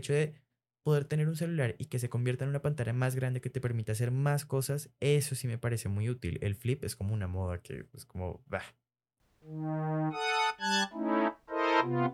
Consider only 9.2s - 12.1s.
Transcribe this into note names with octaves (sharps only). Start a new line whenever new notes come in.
D#3
A4 F#5 D#6
G3 A5 F#6 G#6
A3 C#4 D#4 E4
E4 A4 A#4 C5 D#5
C3 B3 F4